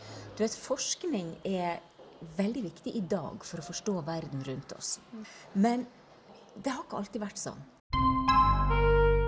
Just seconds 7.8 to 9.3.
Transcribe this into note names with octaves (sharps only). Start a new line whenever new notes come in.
C3 C6
G1 G#5 C6 E6
A#4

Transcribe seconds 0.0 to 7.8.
Du vet, Forskning er veldig viktig i dag for å forstå verden rundt oss. Men det har ikke alltid vært sånn.